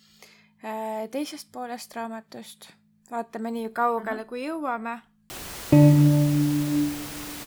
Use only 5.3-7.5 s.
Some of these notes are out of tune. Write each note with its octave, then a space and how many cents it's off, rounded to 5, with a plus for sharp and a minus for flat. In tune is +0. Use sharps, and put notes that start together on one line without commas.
D3 +0 D4 +5